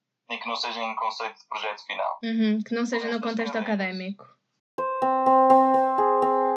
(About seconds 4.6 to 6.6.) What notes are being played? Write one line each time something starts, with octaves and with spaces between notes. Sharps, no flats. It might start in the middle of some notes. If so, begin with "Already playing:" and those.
C5
C4
C4
C4
C4
G#4
C4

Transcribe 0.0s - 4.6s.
em que não seja em conceito de projeto final. Uhum, que não seja no contexto cadeiras, académico.